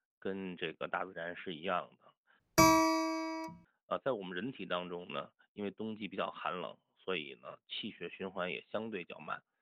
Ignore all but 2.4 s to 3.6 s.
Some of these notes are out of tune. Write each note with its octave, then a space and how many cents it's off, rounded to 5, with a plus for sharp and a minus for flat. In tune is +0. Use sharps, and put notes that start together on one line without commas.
E4 -40 D6 -40